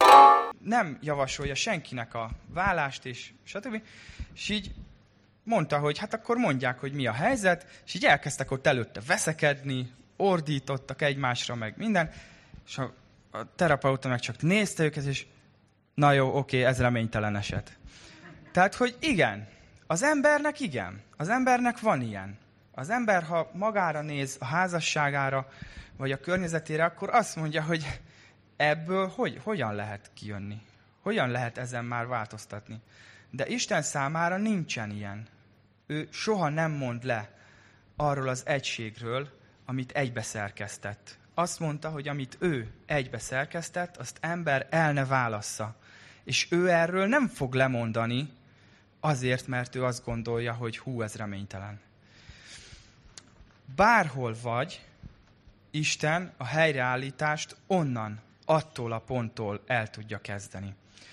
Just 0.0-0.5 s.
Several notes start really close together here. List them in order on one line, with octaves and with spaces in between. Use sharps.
G3 A4 C#4 A#3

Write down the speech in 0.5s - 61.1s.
nem javasolja senkinek a vállást, és stb. És így mondta, hogy hát akkor mondják, hogy mi a helyzet, és így elkezdtek ott előtte veszekedni, ordítottak egymásra, meg minden, és a, a terapeuta meg csak nézte őket, és na jó, oké, ez reménytelen eset. Tehát, hogy igen, az embernek igen, az embernek van ilyen. Az ember, ha magára néz, a házasságára, vagy a környezetére, akkor azt mondja, hogy ebből hogy, hogyan lehet kijönni? Hogyan lehet ezen már változtatni? De Isten számára nincsen ilyen. Ő soha nem mond le arról az egységről, amit egybe szerkesztett. Azt mondta, hogy amit ő egybe szerkesztett, azt ember el ne válassza. És ő erről nem fog lemondani, azért, mert ő azt gondolja, hogy hú, ez reménytelen. Bárhol vagy, Isten a helyreállítást onnan, attól a ponttól el tudja kezdeni.